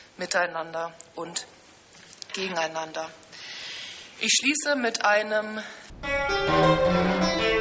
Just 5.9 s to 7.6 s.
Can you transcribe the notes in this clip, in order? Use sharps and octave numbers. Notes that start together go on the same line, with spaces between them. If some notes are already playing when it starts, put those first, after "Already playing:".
C#4
G4
D#2
C5
F2
F#2
E4
A3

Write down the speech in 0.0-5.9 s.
miteinander und gegeneinander. Ich schließe mit einem